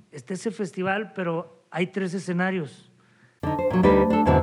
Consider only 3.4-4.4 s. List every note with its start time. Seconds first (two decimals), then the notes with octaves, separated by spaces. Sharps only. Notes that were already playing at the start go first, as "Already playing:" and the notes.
3.43 D3 D#4
3.59 C5
3.70 A#2 F#3
3.83 D2 G3 D4 D#4 B4
4.10 D4 A4
4.25 E2 G#2 B2 D3 C4 E4